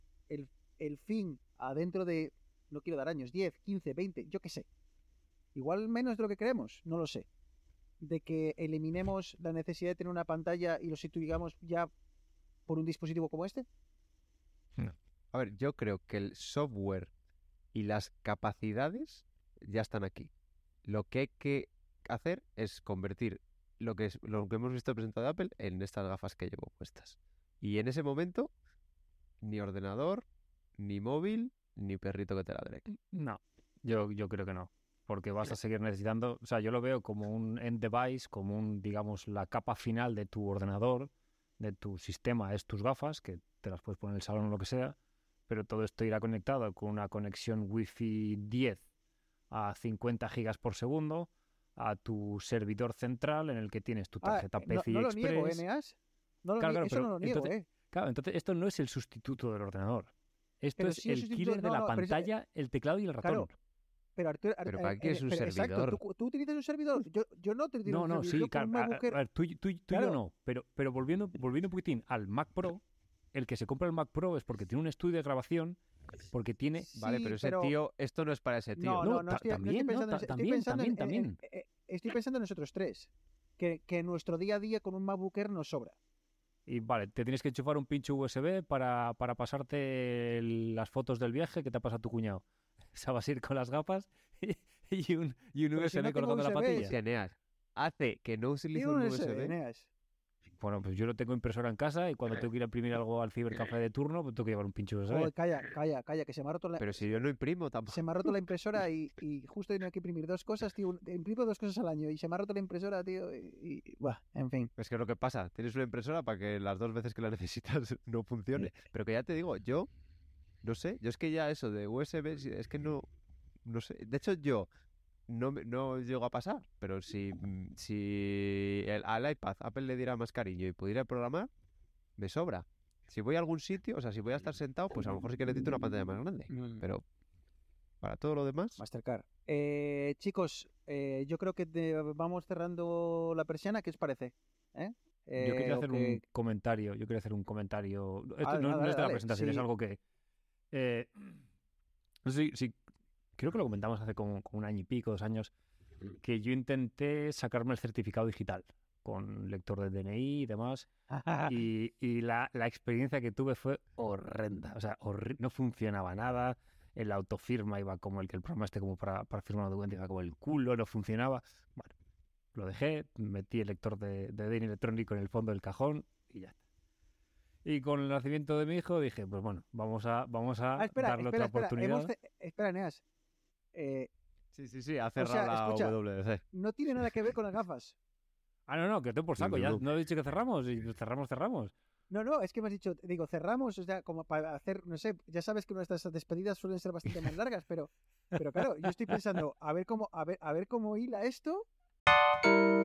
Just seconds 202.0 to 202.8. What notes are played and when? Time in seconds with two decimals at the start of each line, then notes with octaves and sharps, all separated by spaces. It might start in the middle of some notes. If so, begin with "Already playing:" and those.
202.07 D5 F#5 A5 C6 D#6
202.43 G3 E4 A#4 C#7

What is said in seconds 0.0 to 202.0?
el, fin adentro de, no quiero dar años, 10, 15, 20, yo qué sé. Igual menos de lo que creemos, no lo sé de que eliminemos la necesidad de tener una pantalla y lo sustituyamos ya por un dispositivo como este? A ver, yo creo que el software y las capacidades ya están aquí. Lo que hay que hacer es convertir lo que, es, lo que hemos visto presentado de Apple en estas gafas que llevo puestas. Y en ese momento, ni ordenador, ni móvil, ni perrito que te ladre. No, yo, yo creo que no. Porque vas a seguir necesitando. O sea, yo lo veo como un end device, como un, digamos, la capa final de tu ordenador, de tu sistema, es tus gafas, que te las puedes poner en el salón o lo que sea. Pero todo esto irá conectado con una conexión Wi-Fi 10 a 50 gigas por segundo a tu servidor central en el que tienes tu Ah, tarjeta eh, no, PCI no lo Express. niego, ¿eh, Neas? No lo Claro, claro, eso pero no lo niego, entonces- ¿eh? Claro, entonces esto no es el sustituto del ordenador. Esto Pero es sí el sustituto- killer de no, la no, es- pantalla, el teclado y el ratón. Claro, Pero Arturo, Pero Ar- ¿para eh, qué es un pero exacto, servidor? ¿tú, tú utilizas un servidor? Yo, yo no te utilizo No, un no, servidor. sí, yo con claro. a- a- tú, tú- tú y yo no. Pero, pero volviendo, volviendo un poquitín al Mac Pro, el que se compra el Mac Pro es porque tiene un estudio de grabación, porque tiene... Vale, pero ese pero- tío, esto no es para ese tío. No, No, no, no ta- estoy, no estoy también, también, pensando en- también, en- en- estoy pensando en nosotros tres. Que, que nuestro día a día con un MacBook Air nos sobra. Y vale, te tienes que enchufar un pincho USB para, para pasarte el- las fotos del viaje que te ha pasado tu cuñado. O sea, vas a ir con las gafas y un, y un si USB no tengo colgando en la USB, patilla. Eneas, hace que no utilice un USB. USB. Bueno, pues yo no tengo impresora en casa y cuando tengo que ir a imprimir algo al cibercafé de turno, pues tengo que llevar un pincho USB. Joder, calla, calla, calla, que se me ha roto la, Pero si yo no imprimo tampoco. se me ha roto la impresora y, y justo tengo que imprimir dos cosas, tío. Imprimo dos cosas al año y se me ha roto la impresora, tío. Y, y- buah, en fin. Es que es lo que pasa, tienes una impresora para que las dos veces que la necesitas no funcione. Pero que ya te digo, yo no sé, yo es que ya eso de USB, es que no, no sé. De hecho, yo no, me- no llego a pasar, pero si, mm, si el- al iPad Apple le diera más cariño y pudiera programar, me sobra. Si voy a algún sitio, o sea, si voy a estar sentado, pues a lo mejor sí que necesito una pantalla más grande. Pero para todo lo demás, Mastercard. Eh, chicos, eh, yo creo que te- vamos cerrando la persiana. ¿Qué os parece? ¿Eh? Yo Eh, quería hacer que- un comentario, yo quería hacer un comentario. Esto Ah, no, dale, no es de la dale, presentación, es algo que... eh, no sé si, si- creo que lo comentamos hace como, como un año y pico, dos años, que yo intenté sacarme el certificado digital con lector de DNI y demás, y, y la, la experiencia que tuve fue horrenda, o sea, horri- no funcionaba nada, el autofirma iba como el que el programa este como para, para firmar un documento iba como el culo, no funcionaba. Bueno, lo dejé, metí el lector de, de DNI electrónico en el fondo del cajón y ya está. Y con el nacimiento de mi hijo dije, pues bueno, vamos a, vamos a Ah, espera, darle espera, otra espera. oportunidad. hemos Espera, Neas. Eh, sí, sí, sí, ha cerrado sea, la escucha, WC. no tiene nada que ver con las gafas. Ah, no, no, que estoy por saco, ya No, he dicho que cerramos, y cerramos, cerramos. No, no, es que me has dicho, digo, cerramos, o sea, como para hacer, no sé, ya sabes que nuestras despedidas suelen ser bastante más largas, pero, pero claro, yo estoy pensando, a ver cómo, a ver, a ver cómo hila esto,